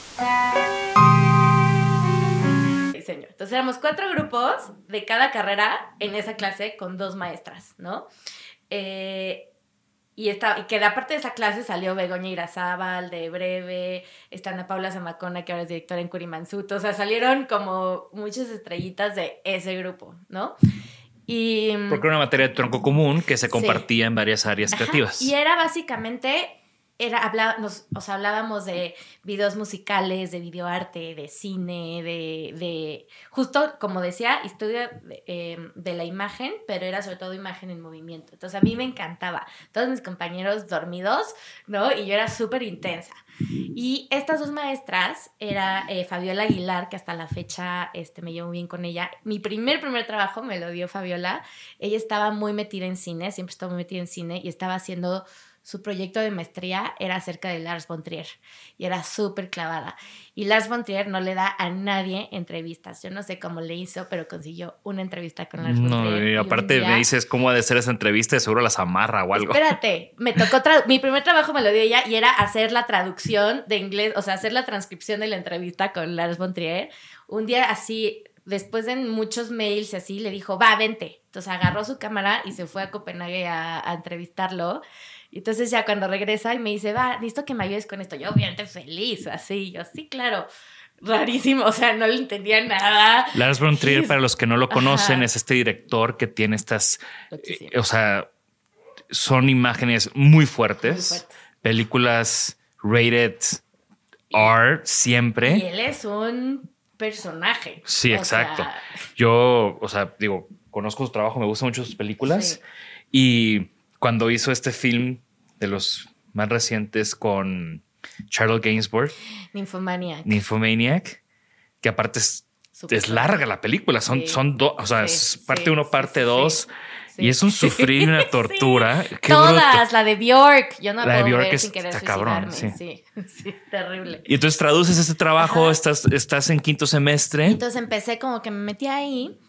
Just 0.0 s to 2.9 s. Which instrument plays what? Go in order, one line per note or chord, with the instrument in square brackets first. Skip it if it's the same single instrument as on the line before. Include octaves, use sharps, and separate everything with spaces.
[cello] B3 B4 [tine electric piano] F#5
[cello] G4 [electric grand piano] C#5
[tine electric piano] B2 D#3 G#3 [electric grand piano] C6 D#6
[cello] F#4 G4
F#3 C#4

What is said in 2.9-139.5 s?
diseño. Entonces éramos cuatro grupos de cada carrera en esa clase con dos maestras, ¿no? Eh, y, esta, y que de aparte de esa clase salió Begoña Irazábal de Breve, está Ana Paula Zamacona, que ahora es directora en Curimansuto. O sea, salieron como muchas estrellitas de ese grupo, ¿no? Y, Porque era una materia de tronco común que se Sí. compartía en varias áreas Ajá, creativas. Y era básicamente, era, habla- nos, o sea, hablábamos de videos musicales, de videoarte, de cine, de, de justo, como decía, historia de, eh, de la imagen, pero era sobre todo imagen en movimiento. Entonces a mí me encantaba. Todos mis compañeros dormidos, ¿no? Y yo era súper intensa. Y estas dos maestras era eh, Fabiola Aguilar, que hasta la fecha este, me llevo bien con ella. Mi primer, primer trabajo me lo dio Fabiola. Ella estaba muy metida en cine, siempre estaba muy metida en cine y estaba haciendo su proyecto de maestría era acerca de Lars von Trier y era súper clavada. Y Lars von Trier no le da a nadie entrevistas. Yo no sé cómo le hizo, pero consiguió una entrevista con Lars von No, Trier. y aparte día- me dices cómo ha de ser esa entrevista y seguro las amarra o algo. Espérate, me tocó mi primer trabajo me lo dio ella y era hacer la traducción de inglés, o sea, hacer la transcripción de la entrevista con Lars von Trier. Un día así, después de muchos mails y así, le dijo, va, vente. Entonces agarró su cámara y se fue a Copenhague a, a entrevistarlo. Y entonces ya cuando regresa y me dice, va, necesito que me ayudes con esto. Yo obviamente feliz, así, yo sí, claro. Rarísimo, o sea, no le entendía nada. Lars von Trier, para los que no lo conocen, Ajá. es este director que tiene estas, eh, o sea, son imágenes muy fuertes, Muy fuertes. películas rated R Y siempre. él es un personaje. Sí, O exacto. sea, Yo, o sea, digo, conozco su trabajo, me gustan mucho sus películas Sí. y cuando hizo este film de los más recientes con Charlotte Gainsbourg, Ninfomania. Nymphomaniac, que aparte es es larga la película, son, Sí. son dos, o sea, Sí, es parte sí, uno, sí, parte sí, dos, sí. y es un Sí. sufrir y una Sí. tortura. Todas, bruto. la de Bjork. Yo no La de puedo Bjork ver es- sin querer está cabrón. Sí. sí, es terrible. Y entonces traduces este trabajo, Ajá. estás, estás en quinto semestre. Entonces empecé como que me metí ahí.